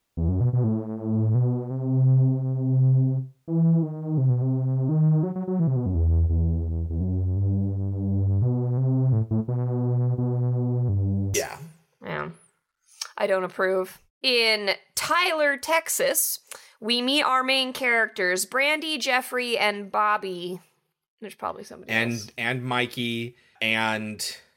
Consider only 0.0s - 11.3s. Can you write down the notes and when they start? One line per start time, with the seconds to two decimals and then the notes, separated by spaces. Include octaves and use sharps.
0.17 E2
0.28 F#2
0.41 B2
0.53 B2
0.64 A2
1.35 B2
1.70 C3
3.48 E3
3.83 D#3
4.18 C3
4.29 B2
4.42 C3
4.89 D#3
5.23 F#3
5.35 F#3
5.47 F#3
5.60 E3
5.67 C3
5.76 B2
5.86 F#2
5.95 E2
6.29 E2
6.90 E2
7.00 F#2
7.36 G2
8.42 B2
8.77 C3
9.13 A2
9.31 A2
9.48 B2
10.18 B2
10.89 G2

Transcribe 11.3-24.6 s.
Yeah. Yeah. I don't approve. In Tyler, Texas, we meet our main characters, Brandy, Jeffrey, and Bobby. There's probably somebody else. And and Mikey and